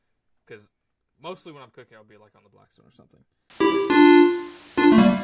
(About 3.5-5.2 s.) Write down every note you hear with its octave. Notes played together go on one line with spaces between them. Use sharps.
E4 G4
D4 F4
D4 F4
A3
G3 A#3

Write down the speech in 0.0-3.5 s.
because mostly when I'm cooking, I'll be like on the Blackstone or something.